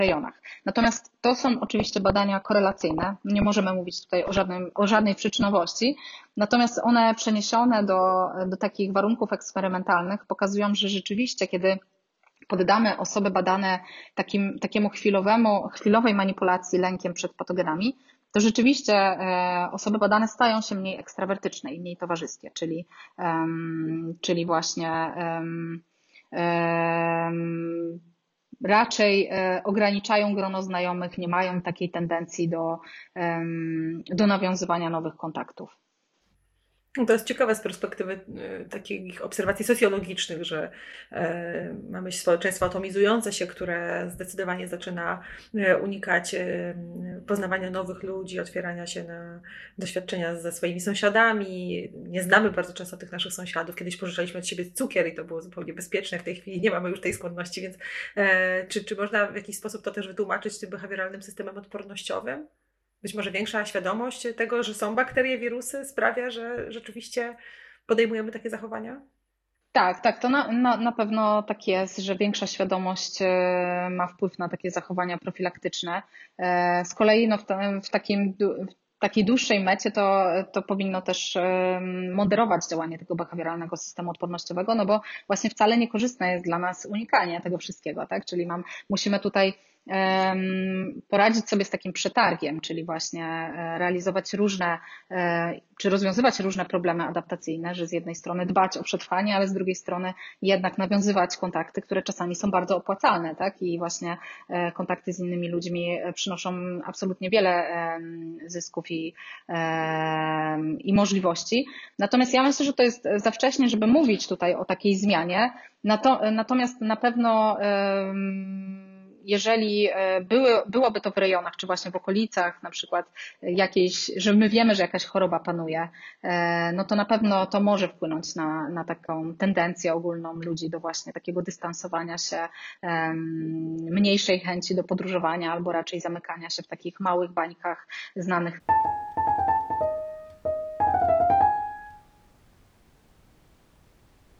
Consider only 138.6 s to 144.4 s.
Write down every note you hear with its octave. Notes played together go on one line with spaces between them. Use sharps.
A5
G#5
A5
G#5
G5
A5
A5
D#5
D#5
G#5
G5
F#5
F5
E5
F5
G5
G#5